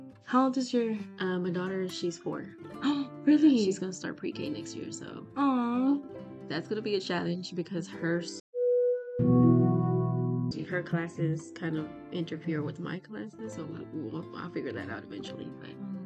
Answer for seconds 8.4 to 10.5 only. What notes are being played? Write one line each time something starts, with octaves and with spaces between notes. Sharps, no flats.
B4
B2 E3 F#3 F#4
E4